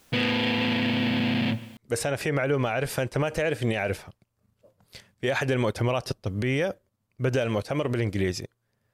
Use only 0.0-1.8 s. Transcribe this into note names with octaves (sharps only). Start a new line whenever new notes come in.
A2 B3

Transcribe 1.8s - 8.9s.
بس أنا في معلومة أعرفها أنت ما تعرف إني أعرفها. في أحد المؤتمرات الطبية بدأ المؤتمر بالإنجليزي.